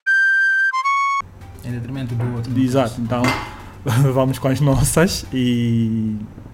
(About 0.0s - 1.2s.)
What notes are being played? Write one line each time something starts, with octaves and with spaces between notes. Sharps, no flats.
G6
C6
C#6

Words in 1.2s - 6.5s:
Em detrimento do outro. Exato, então vamos com as nossas e,